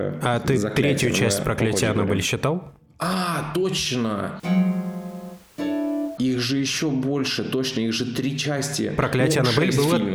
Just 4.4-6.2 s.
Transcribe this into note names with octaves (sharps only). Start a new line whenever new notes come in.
F3 F#3 G#3 F#5 G5
D4 E4 A4 C#5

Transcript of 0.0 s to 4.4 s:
А ты третью часть проклятия Аннабель считал? А, точно!